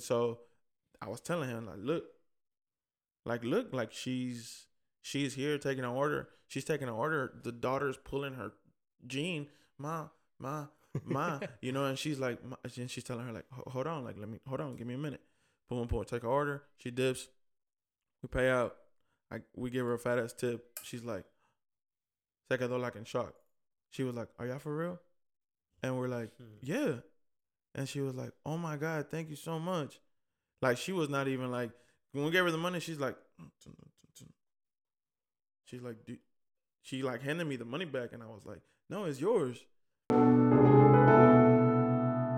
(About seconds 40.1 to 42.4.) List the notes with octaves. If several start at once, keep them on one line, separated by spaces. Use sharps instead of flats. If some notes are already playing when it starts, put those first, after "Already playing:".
Already playing: B2 B3 D4 A4
C3 G#3 D4 G#4
G#4
A4
B4
B2 B3 E4 A4